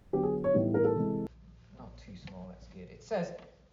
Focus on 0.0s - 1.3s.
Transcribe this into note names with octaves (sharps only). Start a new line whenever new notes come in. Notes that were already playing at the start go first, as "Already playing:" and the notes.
D3 F#3 B3 G4
G#4
C#5
A2 E3 G3 B3 D#4
A#4
A4
C3 E3 G#3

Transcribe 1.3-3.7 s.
not too small, that's good. It says,